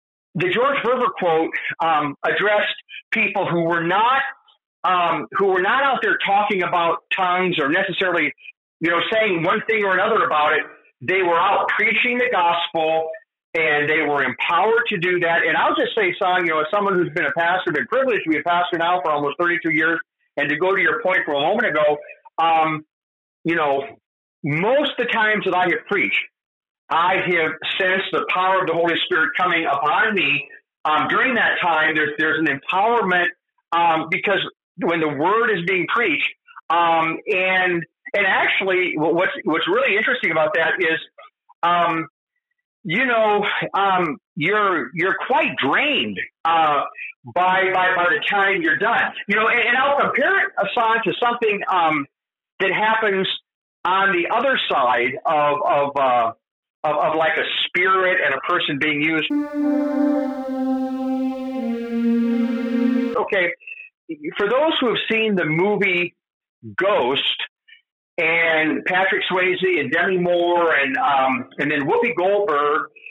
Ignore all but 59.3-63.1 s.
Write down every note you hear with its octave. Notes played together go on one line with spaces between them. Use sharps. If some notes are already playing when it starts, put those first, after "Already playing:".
Already playing: D4
C4
A#3
C4